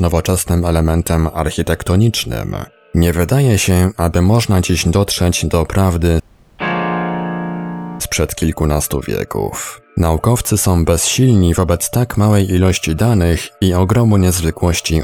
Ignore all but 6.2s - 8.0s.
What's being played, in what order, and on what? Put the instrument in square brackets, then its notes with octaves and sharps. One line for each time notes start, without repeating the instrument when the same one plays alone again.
[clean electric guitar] D3 F3 G#3 A#3 C5 C#5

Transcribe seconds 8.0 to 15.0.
sprzed kilkunastu wieków. Naukowcy są bezsilni wobec tak małej ilości danych i ogromu niezwykłości